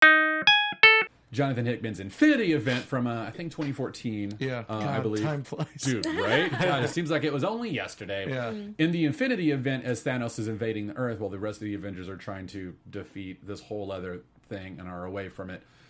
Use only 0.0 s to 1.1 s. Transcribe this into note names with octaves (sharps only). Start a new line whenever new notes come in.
D#4
G#5
A4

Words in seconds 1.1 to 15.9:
Jonathan Hickman's Infinity event from uh, I think 2014, Yeah, uh, I God, believe, time flies. dude. Right? God, it seems like it was only yesterday. Yeah. In the Infinity event, as Thanos is invading the Earth, while the rest of the Avengers are trying to defeat this whole other thing and are away from it,